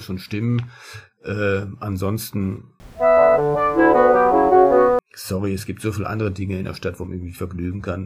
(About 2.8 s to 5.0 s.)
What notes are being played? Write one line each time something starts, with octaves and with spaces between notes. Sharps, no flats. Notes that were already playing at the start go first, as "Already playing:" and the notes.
B3 E5
D3
D3
D3 D5
D2 E4
B3 F#4
F#3 G4
C#3 E4
C#3 F#4
B3 F#4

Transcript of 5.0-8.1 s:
sorry, es gibt so viele andere Dinge in der Stadt, wo man mich vergnügen kann.